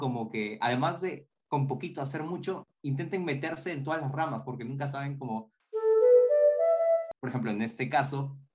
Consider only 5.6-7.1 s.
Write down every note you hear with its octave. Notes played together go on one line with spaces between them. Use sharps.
A4
B4
D5
E5
E5